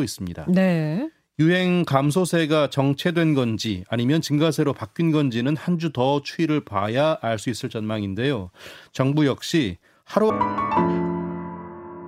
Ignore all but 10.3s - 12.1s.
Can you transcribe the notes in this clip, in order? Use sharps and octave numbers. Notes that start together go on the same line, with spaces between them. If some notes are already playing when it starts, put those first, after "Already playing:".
Already playing: G#2 G#3 B3 D4 C#6 D6
B5
C#6
A5
F2 F3 A3 C#4 B5